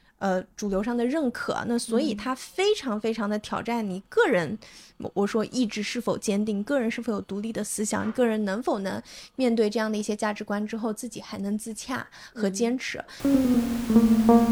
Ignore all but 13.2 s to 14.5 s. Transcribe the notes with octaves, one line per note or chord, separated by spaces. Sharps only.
C#4
C4
B3
A#3
A3
A#3
A#3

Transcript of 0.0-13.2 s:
呃主流上的认可，那所以它非常非常的挑战你个人，我我说意志是否坚定，个人是否有独立的思想，个人能否能面对这样的一些价值观之后，自己还能自洽和坚持。